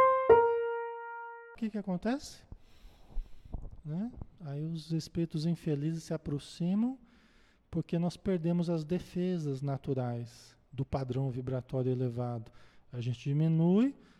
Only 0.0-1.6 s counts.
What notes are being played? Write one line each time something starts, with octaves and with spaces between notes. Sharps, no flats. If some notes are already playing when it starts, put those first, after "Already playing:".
Already playing: C5 C6
A#4 A#5